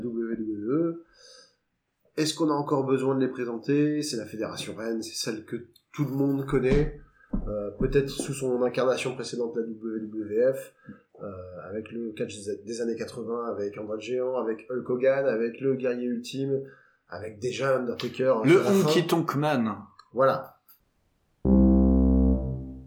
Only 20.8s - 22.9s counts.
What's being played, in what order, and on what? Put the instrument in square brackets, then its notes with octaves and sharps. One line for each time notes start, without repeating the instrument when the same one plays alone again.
[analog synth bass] C2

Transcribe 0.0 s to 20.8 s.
WWE, est-ce qu'on a encore besoin de les présenter? C'est la fédération Rennes, c'est celle que tout le monde connaît, euh, peut-être sous son incarnation précédente, la WWF, euh, avec le catch des, années 80, avec André Géant, avec Hulk Hogan, avec le guerrier ultime, avec déjà Undertaker. hein, Le. Honky Tonk Man. Voilà.